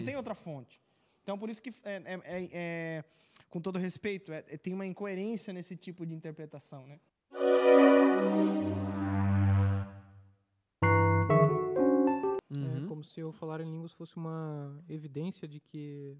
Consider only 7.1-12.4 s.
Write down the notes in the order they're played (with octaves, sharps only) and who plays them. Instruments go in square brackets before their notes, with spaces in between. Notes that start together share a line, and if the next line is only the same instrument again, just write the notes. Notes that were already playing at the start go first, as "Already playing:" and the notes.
[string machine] C#4 F#4 B4 D5 D#5
G3 D#4
G2
[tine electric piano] G2 E3 A#5 C#6 F#6 C7
D3 D#3 F3 G#4 E5 C#6
F#4 A4
C#4 D4 F#4 C5
A5
G4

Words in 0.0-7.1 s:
Não tem outra fonte. Então, por isso que, é, é- é- é- com todo respeito, é- é- tem uma incoerência nesse tipo de interpretação, né?